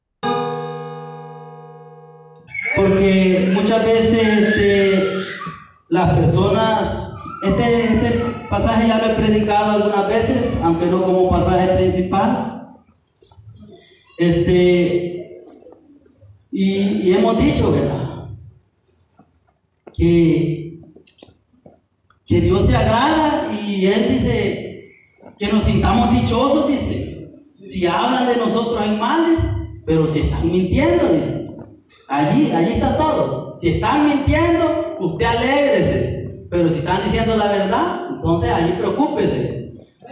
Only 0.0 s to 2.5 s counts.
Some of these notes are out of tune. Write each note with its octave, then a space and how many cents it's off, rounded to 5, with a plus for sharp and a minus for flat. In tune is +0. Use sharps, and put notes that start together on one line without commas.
D#3 +0 B3 -35 G#4 -25